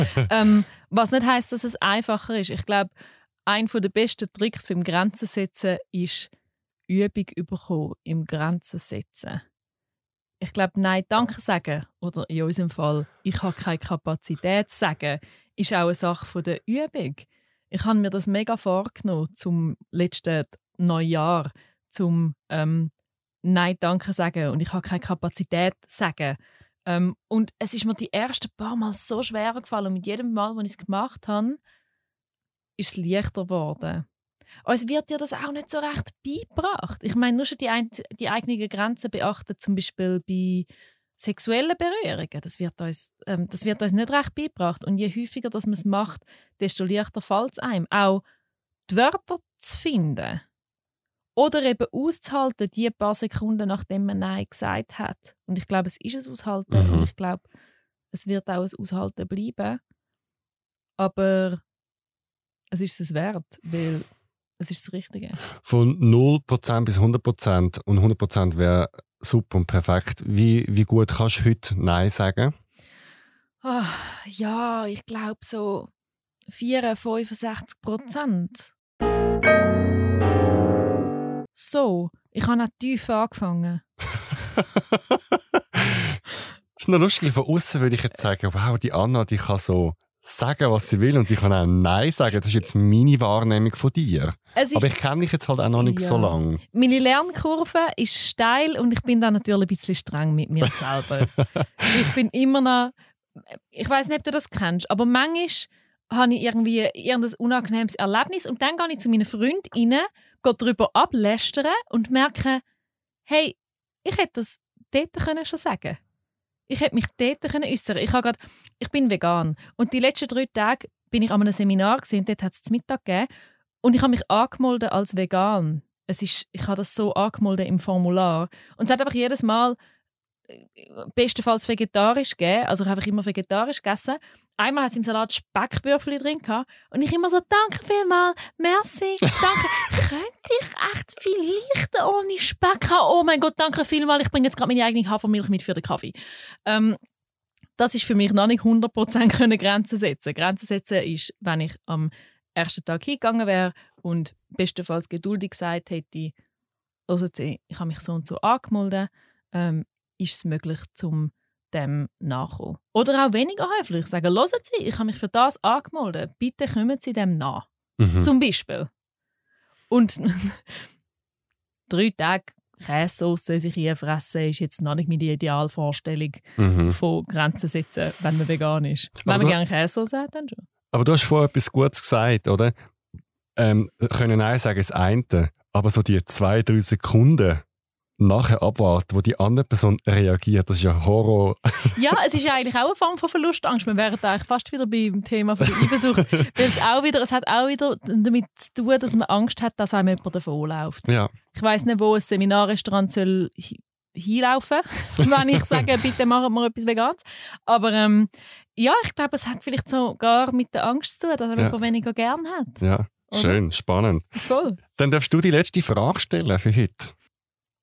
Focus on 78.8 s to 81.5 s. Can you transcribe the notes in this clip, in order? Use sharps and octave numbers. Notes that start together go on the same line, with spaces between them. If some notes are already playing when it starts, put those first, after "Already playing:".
A#1 A#3 G#4
F#2 B2 A3 D#5 G6 C#7
G#2 D3 B3 G4